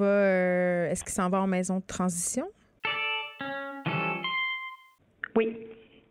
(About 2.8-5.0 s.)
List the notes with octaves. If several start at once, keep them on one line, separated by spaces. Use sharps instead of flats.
A4 D5
C#4
E3 F3 G3 C#4 A4
C6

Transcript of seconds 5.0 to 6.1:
Oui.